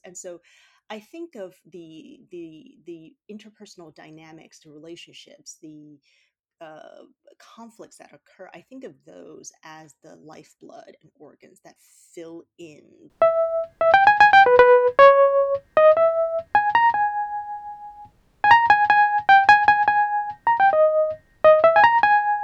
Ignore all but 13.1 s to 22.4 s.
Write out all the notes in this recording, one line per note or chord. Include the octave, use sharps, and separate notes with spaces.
E5
E5
G5
G#5
G#5
G5
B4
B4
C#5
D#5
E5
G#5
A#5
G#5
G#5
A#5
G#5
G#5
G5
G#5
G#5
G#5
A#5
G5
D#5
D#5
E5
G#5
A#5
G#5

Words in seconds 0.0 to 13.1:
And so i think of the the the interpersonal dynamics the relationships the uh, conflicts that occur, I think of those as the lifeblood and organs that fill in